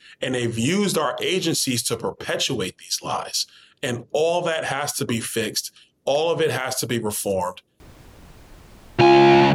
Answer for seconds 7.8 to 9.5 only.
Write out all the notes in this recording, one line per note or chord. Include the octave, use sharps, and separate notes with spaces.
C#2 F4 G#5